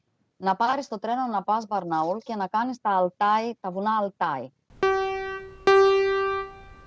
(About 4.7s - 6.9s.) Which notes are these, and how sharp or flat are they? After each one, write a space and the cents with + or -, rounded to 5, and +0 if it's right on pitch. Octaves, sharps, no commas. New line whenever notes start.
G4 -35
G4 -10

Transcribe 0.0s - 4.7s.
να πάρεις το τρένο να πας Μπαρναούλ και να κάνεις τα, Αλτάι, τα βουνά Αλτάι.